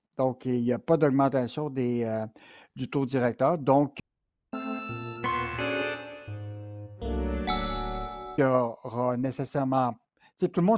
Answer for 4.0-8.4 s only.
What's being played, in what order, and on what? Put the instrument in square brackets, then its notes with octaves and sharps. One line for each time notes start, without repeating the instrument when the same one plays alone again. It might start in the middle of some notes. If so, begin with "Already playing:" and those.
[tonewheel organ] A3 C4 [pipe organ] A5 E6 F6
[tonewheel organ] A#2
[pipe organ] D#2 A5 [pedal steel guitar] B3 C6 [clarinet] C#6
[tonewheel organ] C#4 F#4 [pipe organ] D4 A4 C5 [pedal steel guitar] G#4 [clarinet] D5
[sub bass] G#2
[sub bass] C2 [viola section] F#3 D4 [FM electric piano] A3 A#3
[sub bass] D1 [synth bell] F#5 G#5 E6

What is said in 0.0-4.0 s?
Donc, il n'y a pas d'augmentation des, euh, du taux directeur. Donc,